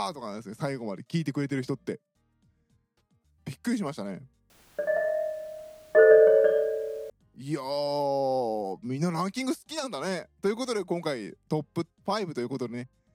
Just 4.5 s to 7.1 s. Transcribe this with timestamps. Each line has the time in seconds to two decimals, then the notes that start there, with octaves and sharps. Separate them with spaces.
4.79 D5
4.87 D#5
4.96 E5
5.95 F#4 A4 C5 D#5
6.11 D5
6.27 C#5
6.44 D5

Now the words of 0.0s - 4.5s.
とかなんですよ、最後まで聞いてくれてる人って。びっくりしましたね。